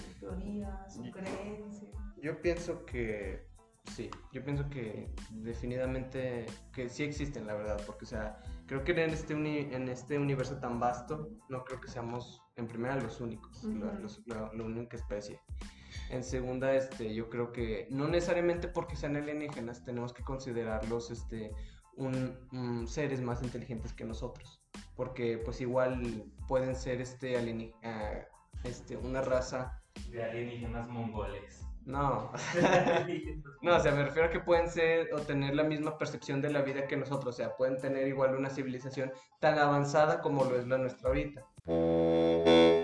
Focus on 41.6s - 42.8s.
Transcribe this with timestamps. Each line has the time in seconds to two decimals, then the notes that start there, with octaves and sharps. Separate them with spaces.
41.68 E2
42.45 E2